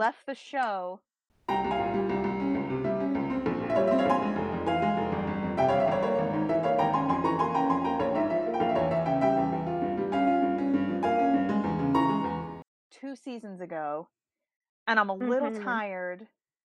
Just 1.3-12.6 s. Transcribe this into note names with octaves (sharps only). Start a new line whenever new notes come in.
C2 G5 A#5
C2
F5 G#5
A#2
G3
C2
C2
C#4
C#2
C3
G3 E5
C#4
C#2
C4
A#1
A#2
E5
G3 C#5
E5
C4
C#5 F5
A#1 G#5 C6
G#3
F1
F2
E3 F5 G#5
G#3
F1
G1
G1
F2
C3 E5 G5
C#5 F5
G1
E5
G1 C#5
A#3 C#5
G#1
G#2
E3 E5
A#3 C#5 F5
G#1 G5 A#5
C#4 G#5 C6
F2 G#5 C6
E3 A#5 C#6
A#3 G#5 C6
C#4 G5 A#5
F2 G#5 C6
A#3 G5 A#5
A#1 C#5
G#2 E5
F3 E5
A#3
G5
A#1 F5
E5
E2 C#5
E2 E5
C#3 E5 G5
G3 E5 G5
E2
E2
F4
G2
G3
C#4 F5 G#5
F4
G2
C#4
G2
F3
A#3 F5 G#5
C#4
G2
G#3
E2
C#3
E3 A#5 C#6
G#3
E2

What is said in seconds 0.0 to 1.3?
left the show